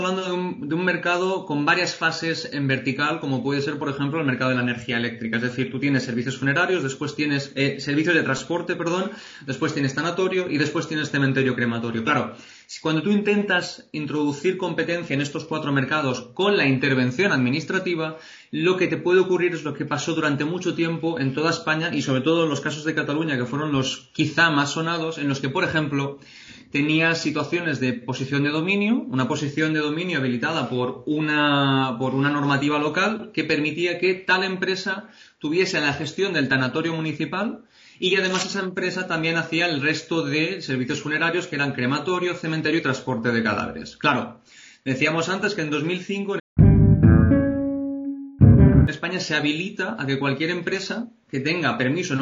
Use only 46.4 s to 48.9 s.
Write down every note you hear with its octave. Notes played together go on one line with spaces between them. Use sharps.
G#1 D2 E3 G3
F#1 E2 A2
C#4
C#2 G#2 C#3 A#3
D#2 C3 G3
D#1 D2 C#3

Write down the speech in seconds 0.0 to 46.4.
hablando de un, mercado con varias fases en vertical, como puede ser, por ejemplo, el mercado de la energía eléctrica. Es decir, tú tienes servicios funerarios, después tienes eh, servicios de transporte, perdón, después tienes tanatorio y después tienes cementerio crematorio. Claro, cuando tú intentas introducir competencia en estos cuatro mercados con la intervención administrativa, lo que te puede ocurrir es lo que pasó durante mucho tiempo en toda España y sobre todo en los casos de Cataluña, que fueron los quizá más sonados, en los que, por ejemplo, tenía situaciones de posición de dominio, una posición de dominio habilitada por una, por una normativa local que permitía que tal empresa tuviese la gestión del tanatorio municipal y además esa empresa también hacía el resto de servicios funerarios que eran crematorio, cementerio y transporte de cadáveres. Claro, decíamos antes que en 2005 en